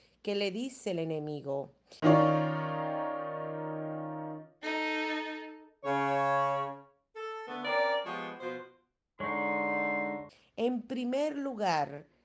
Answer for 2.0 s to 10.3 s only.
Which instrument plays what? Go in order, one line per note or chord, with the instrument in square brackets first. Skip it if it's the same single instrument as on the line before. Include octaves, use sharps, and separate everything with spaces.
[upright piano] D#3 C#4 D#4 F4 C#5 D5
[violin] D#4 A4
[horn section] C#3 C#5
[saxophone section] A4
D3 A3 B3
C4 C#4 A#4 D5
F3 G#3 B3 G4 C#5
B2 F3 B4 C5
[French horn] D3 [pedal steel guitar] G#3 D#4 [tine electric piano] C#5 C#6 [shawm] C6